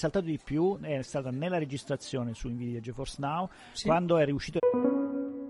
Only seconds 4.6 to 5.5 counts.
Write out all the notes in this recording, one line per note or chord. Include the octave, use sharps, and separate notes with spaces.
B4
B3
C#4